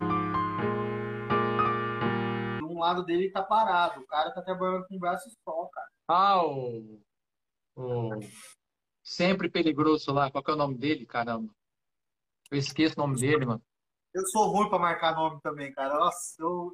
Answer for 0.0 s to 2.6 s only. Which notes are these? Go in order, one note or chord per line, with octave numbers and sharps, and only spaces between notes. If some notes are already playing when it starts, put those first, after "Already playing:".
Already playing: G#2 F3 G#3
D6
C6
A#2 G#3
A#2 G#3 D6
D#6
D6
A#2 G3